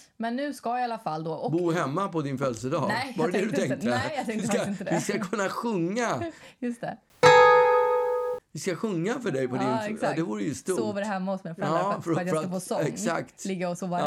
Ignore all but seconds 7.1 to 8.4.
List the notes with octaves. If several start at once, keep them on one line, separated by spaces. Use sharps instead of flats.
G#4 A4 B4 A#5 D#6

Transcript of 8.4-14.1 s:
Vi ska sjunga för dig på din Ja, födelsedag. exakt. det vore ju stort. Sover hemma hos mina föräldrar Ja, för, att, för- för att jag för ska få sång. exakt. Ligga och sova ja.